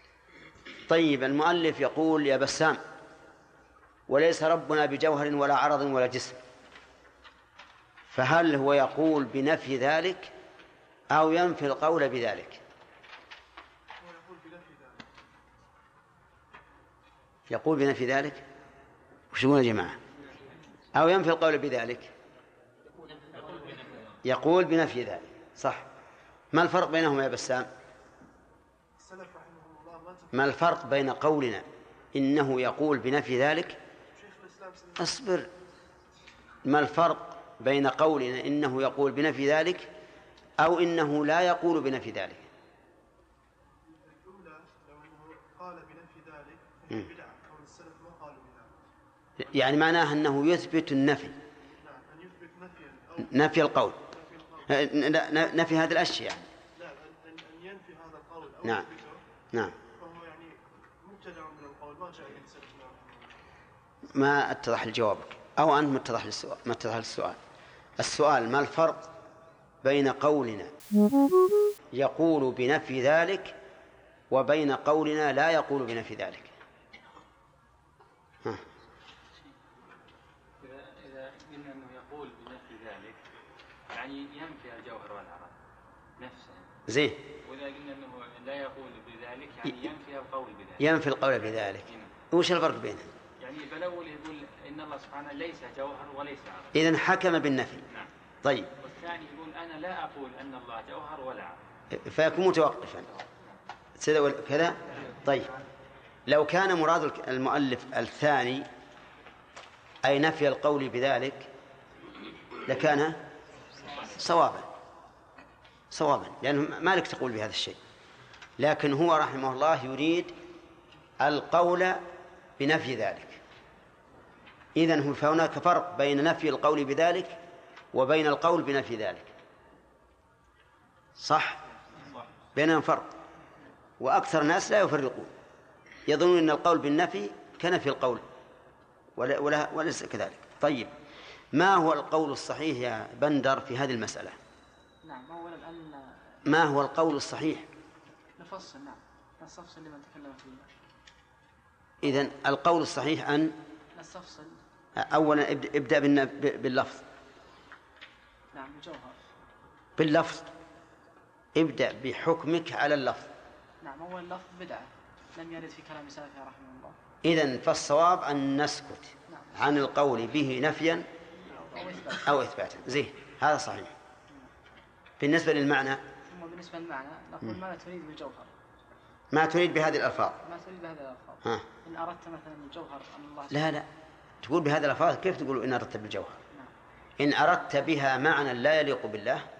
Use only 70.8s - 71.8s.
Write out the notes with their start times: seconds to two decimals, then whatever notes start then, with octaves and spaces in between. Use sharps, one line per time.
70.92 G#3
71.11 C#4
71.30 F#4
71.50 G#4